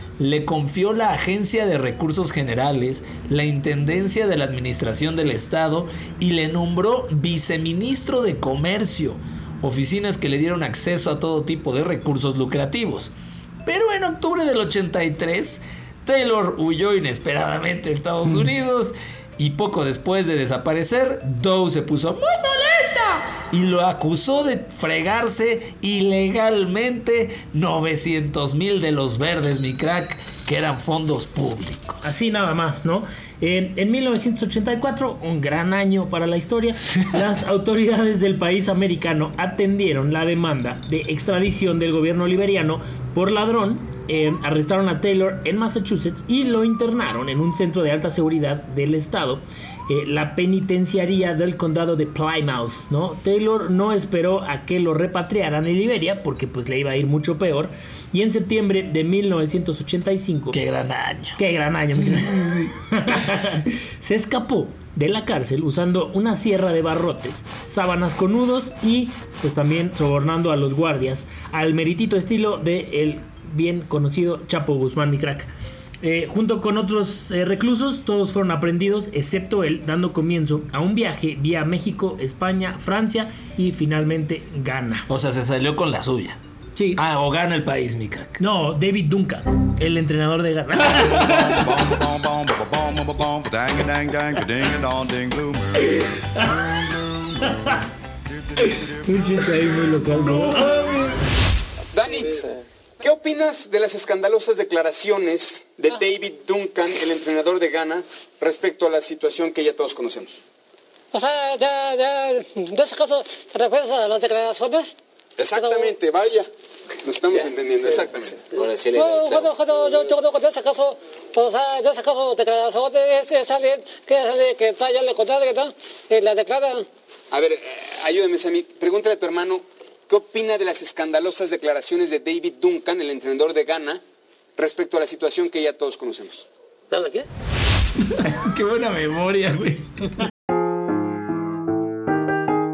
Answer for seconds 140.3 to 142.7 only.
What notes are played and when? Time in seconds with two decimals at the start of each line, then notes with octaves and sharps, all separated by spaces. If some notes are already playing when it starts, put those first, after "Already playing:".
140.49 F3 G#4
140.88 G#2
141.29 E3
141.68 A2
142.07 D#3 G4
142.28 G4
142.48 D#3 G#4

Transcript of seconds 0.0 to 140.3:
le confió la Agencia de Recursos Generales, la Intendencia de la Administración del Estado y le nombró viceministro de Comercio, oficinas que le dieron acceso a todo tipo de recursos lucrativos. Pero en octubre del 83, Taylor huyó inesperadamente a Estados Unidos y poco después de desaparecer, Doe se puso muy y lo acusó de fregarse ilegalmente 900 mil de los verdes, mi crack, que eran fondos públicos. Así nada más, ¿no? Eh, en 1984, un gran año para la historia, las autoridades del país americano atendieron la demanda de extradición del gobierno liberiano por ladrón. eh, arrestaron a Taylor en Massachusetts y lo internaron en un centro de alta seguridad del estado, eh, la penitenciaría del condado de Plymouth, ¿no? Taylor no esperó a que lo repatriaran en Liberia porque pues le iba a ir mucho peor y en septiembre de 1985 Qué gran año. Qué gran año. Se escapó de la cárcel usando una sierra de barrotes, sábanas con nudos y pues también sobornando a los guardias al meritito estilo de el bien conocido Chapo Guzmán, mi crack. Eh, junto con otros eh, reclusos, todos fueron aprendidos, excepto él, dando comienzo a un viaje vía México, España, Francia y finalmente Ghana. O sea, se salió con la suya. Sí. Ah, o gana el país, mi crack. No, David Duncan, el entrenador de Ghana. Un chiste ahí muy local, ¿no? Dani, ¿qué opinas de las escandalosas declaraciones de David Duncan, el entrenador de Ghana, respecto a la situación que ya todos conocemos? O sea, ya, ya, en ese caso, ¿te refieres a las declaraciones? Exactamente, vaya. Nos estamos entendiendo, exactamente. Bueno, bueno, bueno, yo, yo creo que en ese caso, pues, o sea, en ese caso, declaraciones, es, alguien que, que está en contraria, ¿no? Y la declara. A ver, eh, ayúdame, Sammy. Pregúntale a tu hermano, ¿qué opina de las escandalosas declaraciones de David Duncan, el entrenador de Ghana, respecto a la situación que ya todos conocemos? ¿Nada qué? Qué buena memoria, güey.